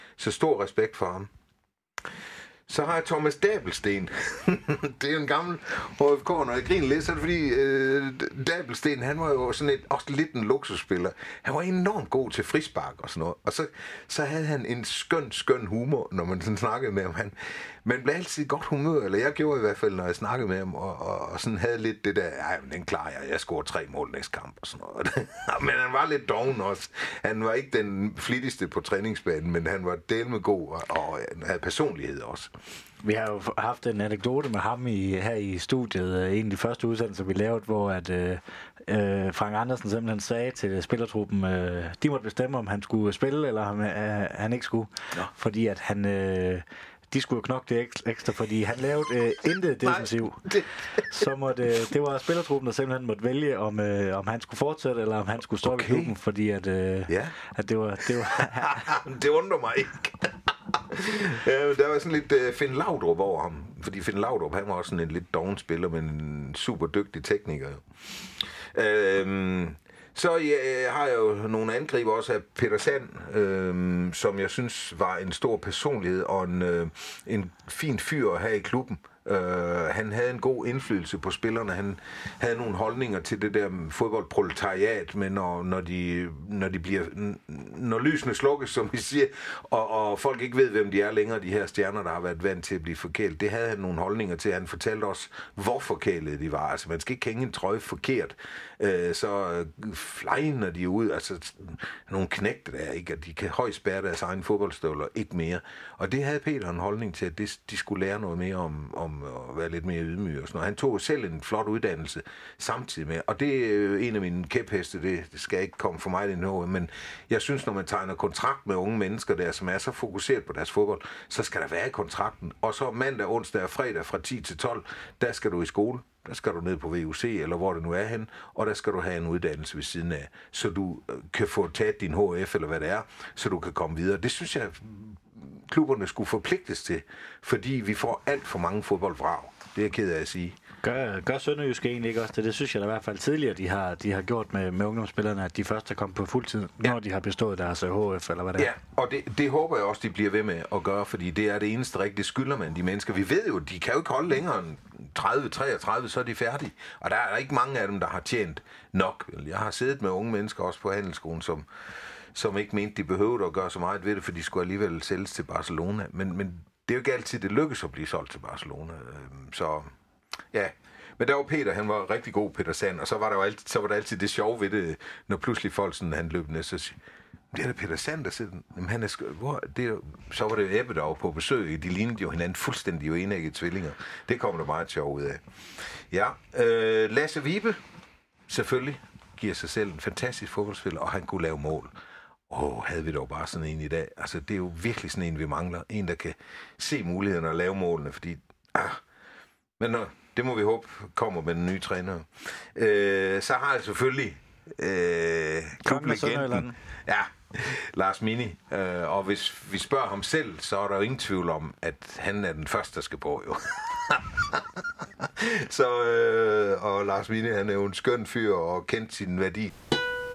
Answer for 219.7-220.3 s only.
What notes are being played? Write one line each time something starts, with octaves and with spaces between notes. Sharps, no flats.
B4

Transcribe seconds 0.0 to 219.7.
Så stor respekt for ham. Så har jeg Thomas Dabelsten. det er en gammel HFK, når jeg griner lidt, så er det fordi øh, Dabelsten, han var jo sådan et, også lidt en luksusspiller. Han var enormt god til frispark og sådan noget. Og så, så havde han en skøn, skøn humor, når man sådan snakkede med ham. Han, man blev altid godt humør, eller jeg gjorde i hvert fald, når jeg snakkede med ham, og, og, og sådan havde lidt det der, ej, men den klarer jeg, jeg scorer tre mål næste kamp og sådan noget. men han var lidt doven også. Han var ikke den flittigste på træningsbanen, men han var del god, og, og havde personlighed også. Vi har jo haft en anekdote med ham i, her i studiet, øh, en af de første udsendelser, vi lavede, hvor at, øh, øh, Frank Andersen simpelthen sagde til spillertruppen, øh, de måtte bestemme, om han skulle spille, eller om øh, han ikke skulle. Ja. Fordi at han... Øh, de skulle jo knokle det ekstra, fordi han lavede øh, intet defensiv. Så måtte, øh, det var spillertruppen, der simpelthen måtte vælge, om, øh, om han skulle fortsætte, eller om han skulle stoppe okay. klubben, fordi at, øh, Ja. at det var... Det var det undrer mig ikke. ja, men der var sådan lidt uh, Finn Laudrup over ham. Fordi Finn Laudrup, han var også sådan en lidt doven spiller, men en super dygtig tekniker. jo. Øhm, så ja, øh, har jeg jo nogle angriber også af Peter Sand, øhm, som jeg synes var en stor personlighed og en, øh, en fin fyr at have i klubben. Øh, han havde en god indflydelse på spillerne. Han havde nogle holdninger til det der fodboldproletariat, men når, når, de, når de bliver når lysene slukkes, som vi siger, og, og folk ikke ved, hvem de er længere, de her stjerner, der har været vant til at blive forkælet, det havde han nogle holdninger til. Han fortalte os, hvor forkælet de var. Altså, man skal ikke hænge en trøje forkert. Øh, så øh, flejner de ud, altså nogle knægte der, ikke? At de kan højst bære deres egen fodboldstøvler, ikke mere. Og det havde Peter en holdning til, at det, de skulle lære noget mere om, om at være lidt mere ydmyg og sådan noget. Han tog selv en flot uddannelse samtidig med, og det er jo en af mine kæpheste, det, det skal ikke komme for mig det noget, men jeg synes, når man tegner kontrakt med unge mennesker der, som er så fokuseret på deres fodbold, så skal der være i kontrakten. Og så mandag, onsdag og fredag fra 10 til 12, der skal du i skole. Der skal du ned på VUC, eller hvor det nu er hen, og der skal du have en uddannelse ved siden af, så du øh, kan få taget din HF, eller hvad det er, så du kan komme videre. Det synes jeg, klubberne skulle forpligtes til, fordi vi får alt for mange fodboldvrag. Det er jeg ked af at sige. Gør, gør Sønderjyske egentlig ikke også det? Det synes jeg da i hvert fald tidligere, de har, de har gjort med, med ungdomsspillerne, at de først er kommet på fuldtid, ja. når de har bestået deres øh, HF, eller hvad det er. Ja, og det, det håber jeg også, de bliver ved med at gøre, fordi det er det eneste rigtige skylder man de mennesker. Vi ved jo, de kan jo ikke holde længere end 30-33, så er de færdige. Og der er ikke mange af dem, der har tjent nok. Jeg har siddet med unge mennesker også på handelsskolen, som, som ikke mente, de behøvede at gøre så meget ved det, for de skulle alligevel sælges til Barcelona. Men, men det er jo ikke altid, det lykkes at blive solgt til Barcelona. Øhm, så ja, men der var Peter, han var rigtig god, Peter Sand, og så var der jo altid, så var der altid det sjove ved det, når pludselig folk sådan, han løb ned, så siger, det er da Peter Sand, der sidder, Jamen, han er, sk- hvor, det er, så var det jo Ebbe, der var på besøg, de lignede jo hinanden fuldstændig jo enægge tvillinger. Det kommer der meget sjovt ud af. Ja, øh, Lasse Vibe, selvfølgelig, giver sig selv en fantastisk fodboldspiller, og han kunne lave mål. Åh, havde vi dog bare sådan en i dag. Altså, det er jo virkelig sådan en, vi mangler. En, der kan se mulighederne og lave målene, fordi... Ah, men nå, det må vi håbe kommer med den nye træner. Øh, så har jeg selvfølgelig øh, klublegenden. Ja, Lars Mini. Øh, og hvis vi spørger ham selv, så er der jo ingen tvivl om, at han er den første, der skal på, jo. så, øh, og Lars Mini, han er jo en skøn fyr og kendt sin værdi,